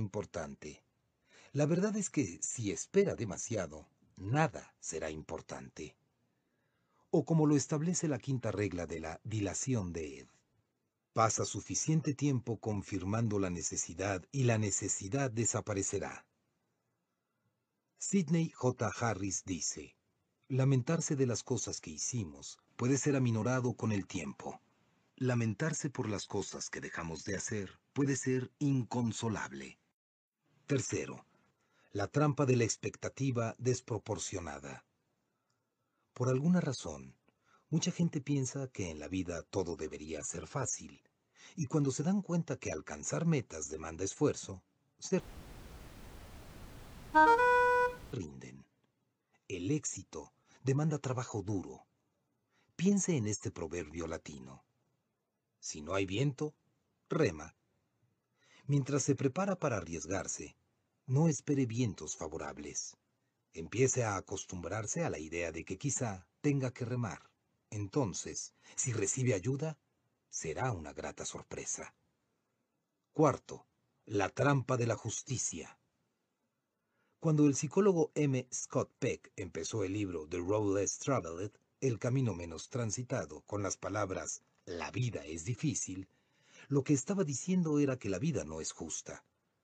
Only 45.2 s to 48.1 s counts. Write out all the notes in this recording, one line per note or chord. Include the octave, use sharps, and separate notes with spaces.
D#4
A#4
B4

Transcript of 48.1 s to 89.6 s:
rinden. El éxito demanda trabajo duro. Piense en este proverbio latino. Si no hay viento, rema. Mientras se prepara para arriesgarse, no espere vientos favorables. Empiece a acostumbrarse a la idea de que quizá tenga que remar. Entonces, si recibe ayuda, será una grata sorpresa. Cuarto, la trampa de la justicia. Cuando el psicólogo M. Scott Peck empezó el libro The Road Less Traveled, El camino menos transitado, con las palabras La vida es difícil, lo que estaba diciendo era que la vida no es justa.